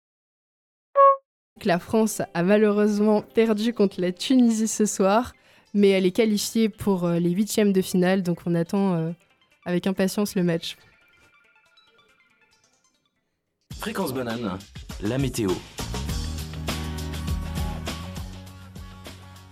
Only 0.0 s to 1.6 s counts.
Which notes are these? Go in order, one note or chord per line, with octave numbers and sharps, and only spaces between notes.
C#5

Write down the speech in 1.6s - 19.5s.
que la France a malheureusement perdu contre la Tunisie ce soir, mais elle est qualifiée pour euh, les huitièmes de finale, donc on attend euh, avec impatience le match. Fréquence banane. La météo.